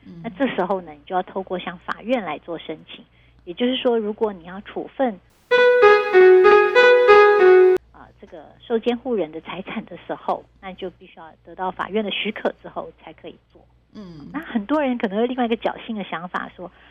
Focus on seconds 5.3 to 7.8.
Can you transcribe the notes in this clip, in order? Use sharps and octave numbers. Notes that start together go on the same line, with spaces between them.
B4
G#4
F#4
G#4
B4
G#4
F#4